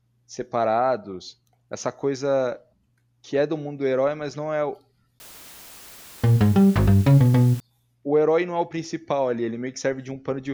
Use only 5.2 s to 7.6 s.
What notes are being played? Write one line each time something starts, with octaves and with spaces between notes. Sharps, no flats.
A#2
G#2
G3
G#1
G2
C#3
B2
B2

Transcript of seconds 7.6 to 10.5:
o herói não é o principal ali, ele meio que serve de um pano de